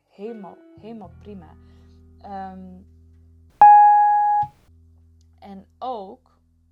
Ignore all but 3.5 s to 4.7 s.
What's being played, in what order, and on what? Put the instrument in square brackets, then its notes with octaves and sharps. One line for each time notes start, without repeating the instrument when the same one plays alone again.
[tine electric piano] G#5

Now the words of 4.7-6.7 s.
en ook,